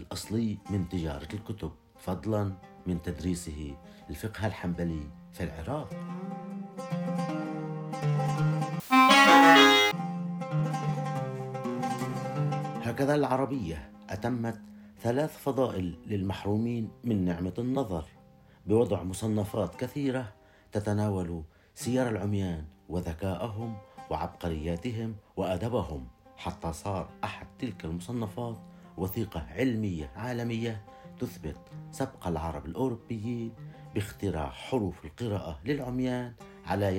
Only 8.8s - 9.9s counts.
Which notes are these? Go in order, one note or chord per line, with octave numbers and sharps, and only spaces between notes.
C4
G#3 C#4
E2 A2 F3 C#4
E3
G#2 G#4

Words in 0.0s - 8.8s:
الأصلي من تجارة الكتب فضلا من تدريسه الفقه الحنبلي في العراق.